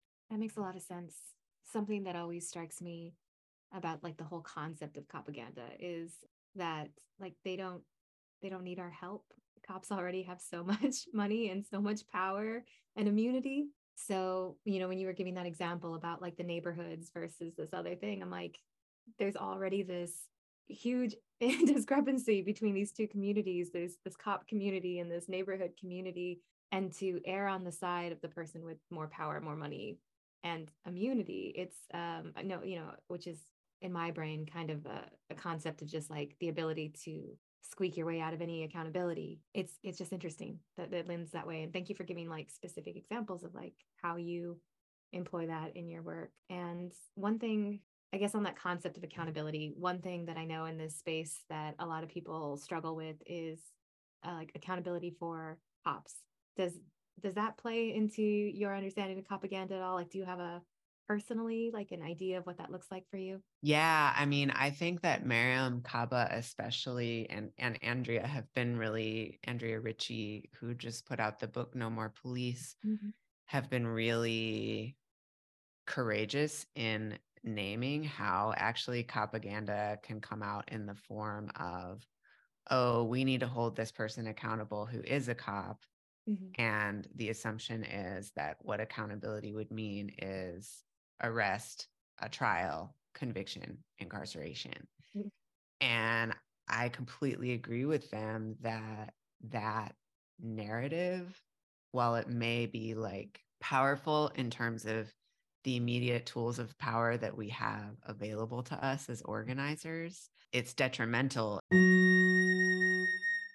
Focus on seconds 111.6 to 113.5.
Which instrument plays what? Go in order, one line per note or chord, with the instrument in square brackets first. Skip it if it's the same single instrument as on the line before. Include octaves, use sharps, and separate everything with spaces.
[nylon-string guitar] F#3 [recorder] A#6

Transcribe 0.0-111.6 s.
That makes a lot of sense. Something that always strikes me about like the whole concept of propaganda is that like they don't they don't need our help cops already have so much money and so much power and immunity. So, you know, when you were giving that example about like the neighborhoods versus this other thing, I'm like, there's already this huge discrepancy between these two communities. There's this cop community and this neighborhood community. And to err on the side of the person with more power, more money, and immunity, it's um no, you know, which is in my brain kind of a, a concept of just like the ability to squeak your way out of any accountability. It's it's just interesting that it lends that way. And thank you for giving like specific examples of like how you employ that in your work. And one thing i guess on that concept of accountability one thing that i know in this space that a lot of people struggle with is uh, like accountability for cops. Does does that play into your understanding of propaganda at all? Like do you have a personally, like an idea of what that looks like for you? Yeah, I mean, I think that Mariame Kaba especially and and Andrea have been really Andrea Ritchie, who just put out the book No More Police, mm-hmm. have been really courageous in naming how actually propaganda can come out in the form of oh, we need to hold this person accountable who is a cop Mm-hmm. And the assumption is that what accountability would mean is arrest, a trial, conviction, incarceration. Mm-hmm. And I completely agree with them that that narrative, while it may be like powerful in terms of the immediate tools of power that we have available to us as organizers, it's detrimental